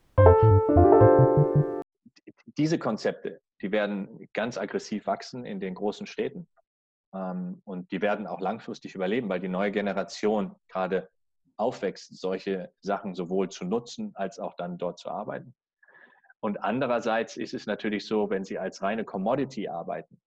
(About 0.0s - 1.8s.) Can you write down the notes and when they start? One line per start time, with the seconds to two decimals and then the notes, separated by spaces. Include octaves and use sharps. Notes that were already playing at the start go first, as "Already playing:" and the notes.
0.18 G2 C5
0.25 F2 A4
0.42 A2
0.51 G2
0.69 D4
0.76 F2 F4
0.84 G4
0.92 A4
1.01 A2 C5
1.19 C3
1.37 D3
1.55 D3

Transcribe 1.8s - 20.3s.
diese Konzepte, die werden ganz aggressiv wachsen in den großen Städten. Ähm, und die werden auch langfristig überleben, weil die neue Generation gerade aufwächst, solche Sachen sowohl zu nutzen als auch dann dort zu arbeiten. Und andererseits ist es natürlich so, wenn Sie als reine Commodity arbeiten